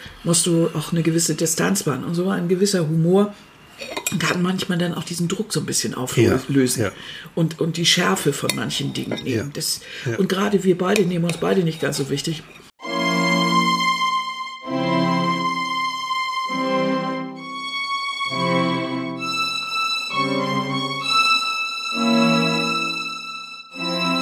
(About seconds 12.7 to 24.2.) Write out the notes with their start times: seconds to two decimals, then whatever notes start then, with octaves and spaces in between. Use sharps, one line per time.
12.85 F3 A#3 C#4 E4 C6
14.67 C#3 F3 C4 E4 C6
16.49 E3 G3 C4
17.40 C#6
18.30 C3 F3 C4 E4
19.21 E6
19.66 E6
20.12 C#3 G3 C4 C#6
20.42 C6
20.73 C#6
21.03 E6
21.49 E6
21.94 E3 A#3 C#4 E4
23.76 F3 C4 E4 E6